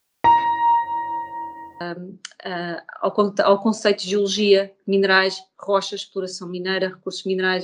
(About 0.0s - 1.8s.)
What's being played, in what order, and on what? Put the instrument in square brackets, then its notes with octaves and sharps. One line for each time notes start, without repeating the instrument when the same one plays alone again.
[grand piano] A#5